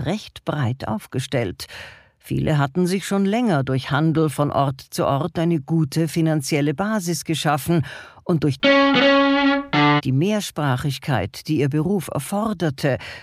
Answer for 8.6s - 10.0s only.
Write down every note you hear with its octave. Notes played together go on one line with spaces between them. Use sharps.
C#4
B3
C#4
D3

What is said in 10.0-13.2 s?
die Mehrsprachigkeit, die ihr Beruf erforderte,